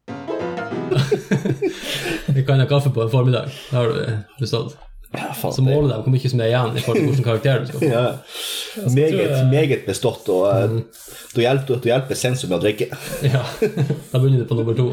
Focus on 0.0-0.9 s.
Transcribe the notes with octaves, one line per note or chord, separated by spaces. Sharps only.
G1 C#3
E4 G#4 A4 C5 D#5
G1 F2 F3 F4 B4
A1 A#4 F5 F6
C3 E3 F#3 G#3 B3